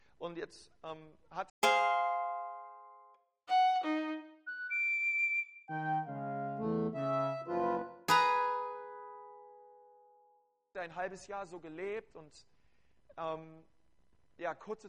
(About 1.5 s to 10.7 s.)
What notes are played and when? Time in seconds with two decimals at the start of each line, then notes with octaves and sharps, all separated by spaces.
1.63 G#4 C5 F5
3.48 F#5
3.84 D#4
4.47 F#6
4.70 D7
5.68 D#3 G5
6.06 C#3 G#3 F5
6.59 E2 A3
6.94 C#3 E5
7.48 F#1 F3 F4 B4
8.08 G#4 B4 A#5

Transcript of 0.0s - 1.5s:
Und jetzt ähm, hat